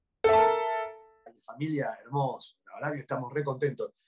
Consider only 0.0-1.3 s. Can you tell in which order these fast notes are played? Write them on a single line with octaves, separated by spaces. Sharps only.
A4 E5 A5 A#4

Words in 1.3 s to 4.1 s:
y de familia hermoso. La verdad que estamos re contentos.